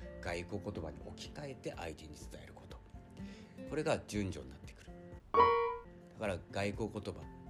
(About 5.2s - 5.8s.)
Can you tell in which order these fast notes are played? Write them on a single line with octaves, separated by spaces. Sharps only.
C#6 A#4 B5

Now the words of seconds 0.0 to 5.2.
外交言葉に置き換えて相手に伝えること。これが順序になってくる。